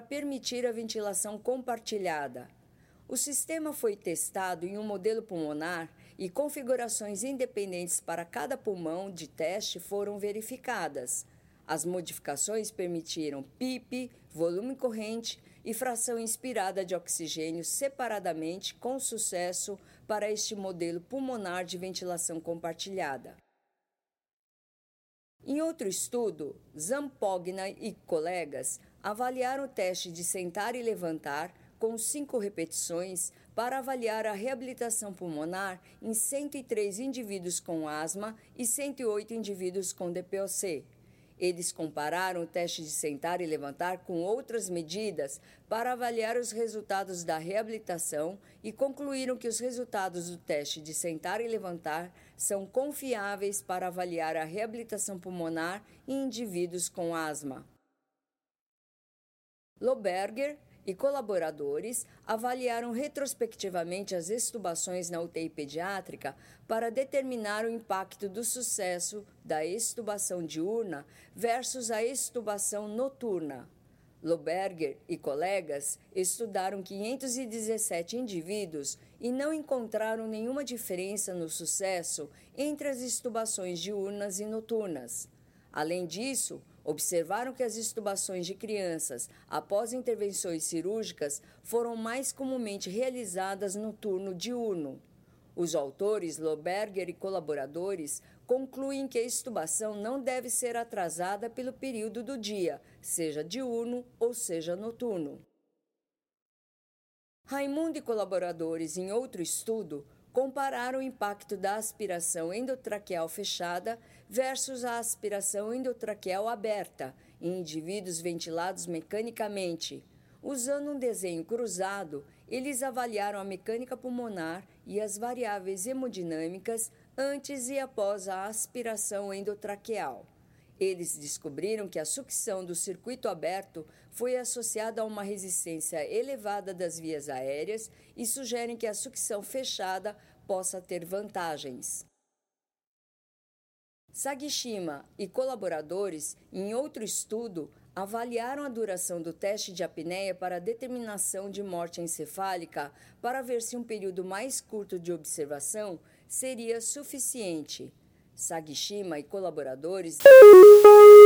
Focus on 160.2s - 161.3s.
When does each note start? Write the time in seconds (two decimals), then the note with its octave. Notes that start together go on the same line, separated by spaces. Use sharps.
160.26 C#5
160.31 C5
160.42 G#4
160.53 F#4
160.63 G#4
160.84 G#4